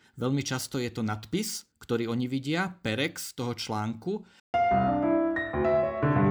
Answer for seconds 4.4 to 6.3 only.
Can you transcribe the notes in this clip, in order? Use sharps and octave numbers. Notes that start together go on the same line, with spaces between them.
F5
C2
D4
E4
A#6
D2
E5
C#5
D3
G2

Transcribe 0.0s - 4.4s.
Veľmi často je to nadpis, ktorý oni vidia, perex toho článku